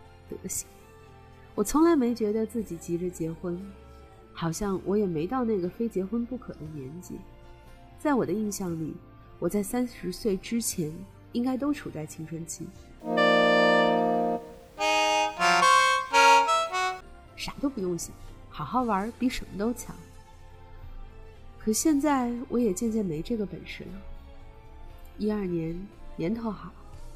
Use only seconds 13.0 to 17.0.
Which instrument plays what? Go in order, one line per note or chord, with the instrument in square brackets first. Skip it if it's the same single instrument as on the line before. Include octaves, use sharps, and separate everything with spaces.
[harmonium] F3 A#3 D#4
[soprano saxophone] D5
[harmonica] D#4 G#4
F3 F#3 F4
C5 C#6
C#4 A#4
E5
F#4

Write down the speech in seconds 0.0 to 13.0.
德行，我从来没觉得自己急着结婚，好像我也没到那个非结婚不可的年纪。在我的印象里，我在三十岁之前应该都处在青春期，